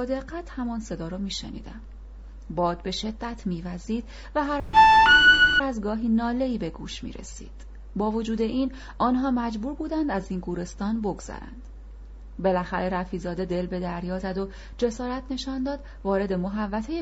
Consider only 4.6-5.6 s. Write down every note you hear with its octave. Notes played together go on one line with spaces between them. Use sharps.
A5
F#6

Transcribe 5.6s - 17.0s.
از گاهی نالهای به گوش می رسید. با وجود این آنها مجبور بودند از این گورستان بگذرند. بالاخره رفیزاده دل به دریا زد و جسارت نشان داد وارد محوطه